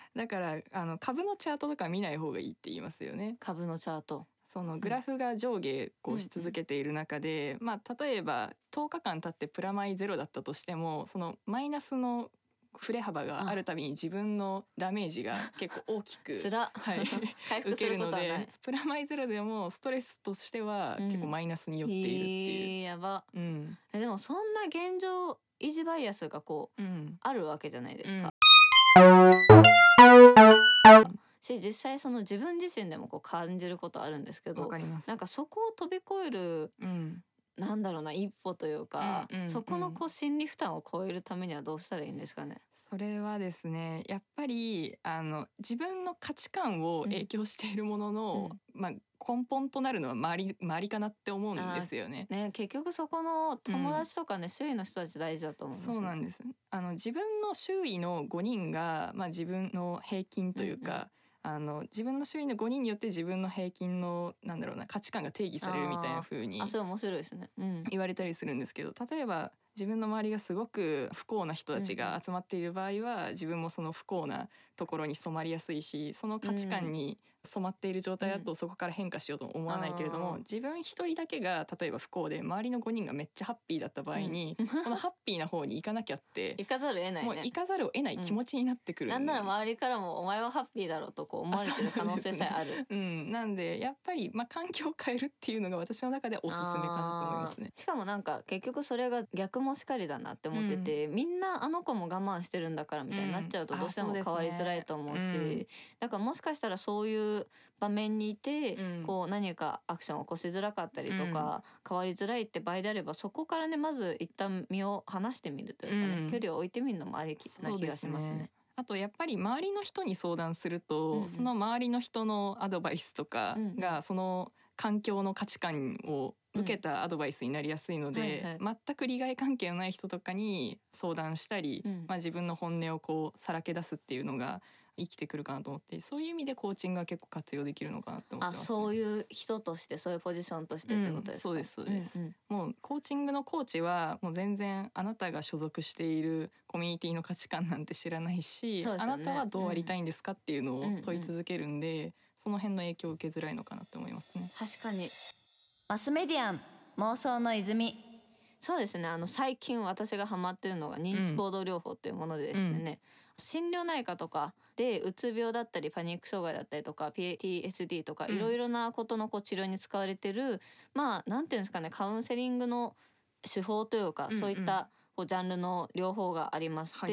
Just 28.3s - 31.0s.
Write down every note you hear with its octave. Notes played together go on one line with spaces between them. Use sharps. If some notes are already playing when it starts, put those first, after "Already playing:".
D#6
C6
F#3
B6
A2
F5
B3
A3
F#6
A3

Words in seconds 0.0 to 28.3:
だからあの株のチャートとか見ない方がいいって言いますよね。株のチャート。そのグラフが上下こうし続けている中で、まあ例えば10日間経ってプラマイゼロだったとしてもそのマイナスの 振れ幅があるたびに自分のダメージが結構大きくはい 受けるので。プラマイゼロでもストレスとしてはうん結構マイナスに寄っているっていう。えーやばうんえでもそんな現状維持バイアスがこううんあるわけじゃないですか。